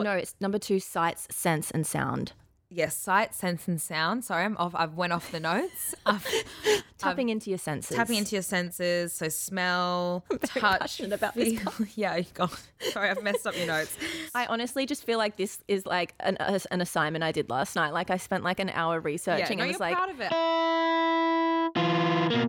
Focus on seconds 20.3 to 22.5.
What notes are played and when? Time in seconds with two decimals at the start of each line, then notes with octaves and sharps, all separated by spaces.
20.31 E4
21.76 E3 F4
22.30 B2 A#3